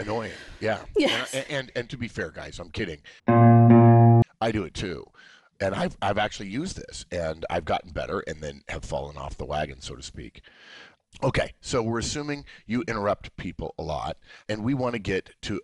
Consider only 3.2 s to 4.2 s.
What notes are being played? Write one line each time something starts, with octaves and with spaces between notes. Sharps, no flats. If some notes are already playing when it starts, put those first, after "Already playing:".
A#2
A#2